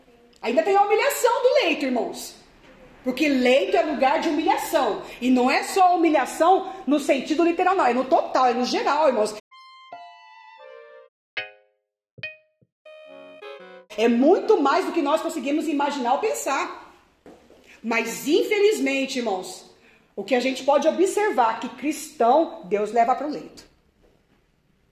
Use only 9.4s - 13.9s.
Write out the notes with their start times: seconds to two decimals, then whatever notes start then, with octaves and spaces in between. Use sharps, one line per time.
9.51 C6
9.93 F5 A5 B5
10.60 A#4 C5 D5
11.37 G#4 C5 D#5 F#5
12.23 D#5
12.86 D#5
13.07 A#2 F#3 C#4
13.42 G#4 A4 C5 C#5
13.59 F#3 F#4 B4 C5